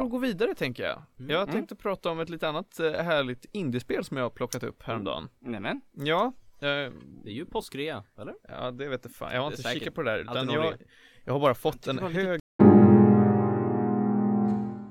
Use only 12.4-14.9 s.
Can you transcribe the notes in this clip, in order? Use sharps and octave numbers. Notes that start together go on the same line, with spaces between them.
G#2 B2 D3 G3 F4 G#4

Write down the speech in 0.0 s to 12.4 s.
och går vidare tänker jag. Mm. Jag tänkte prata om ett lite annat eh, härligt indiespel som jag har plockat upp häromdagen. Nämen. Ja, eh, Det är ju påskrea, eller? ja det vet jag fan. Jag har inte säkert kikat på det där. Utan jag, jag har bara fått en Det var hög...